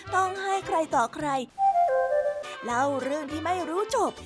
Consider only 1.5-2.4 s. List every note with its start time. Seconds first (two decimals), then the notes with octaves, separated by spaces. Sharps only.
1.59 G5
1.73 F5
1.88 C5
2.10 D5
2.24 D5